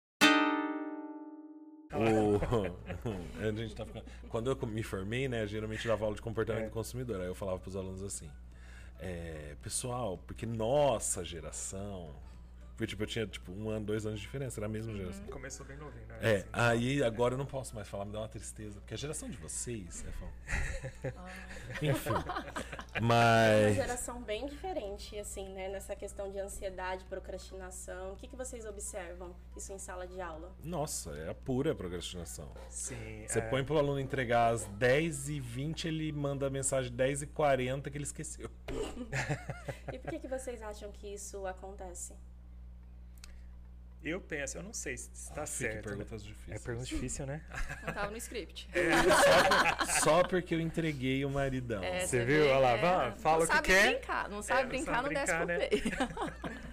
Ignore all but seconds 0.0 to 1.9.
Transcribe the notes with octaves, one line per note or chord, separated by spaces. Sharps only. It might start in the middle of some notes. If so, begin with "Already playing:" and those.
D4 D#4 G4 A4 D#5